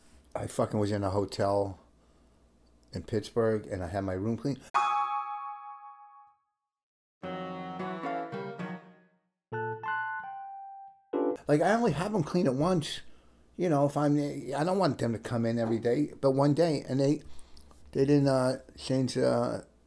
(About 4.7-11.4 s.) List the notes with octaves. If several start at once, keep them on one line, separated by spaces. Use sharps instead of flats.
G#5 C#6 D#6 E6
F2 D#3 F#3
E3 F#3 F#4 C#5
C#4 A4 F5
C#3 G3 A#3
D#3 F3 F#3
A#2 A4 A5 F#6
A5 C6 F#6
G5
C#4 D4 F4 G4 A4 B4